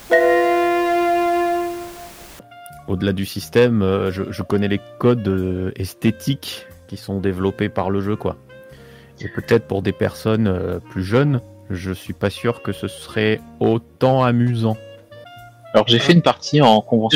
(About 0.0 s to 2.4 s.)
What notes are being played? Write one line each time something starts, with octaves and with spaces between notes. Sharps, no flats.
F4 B4 E5 A#6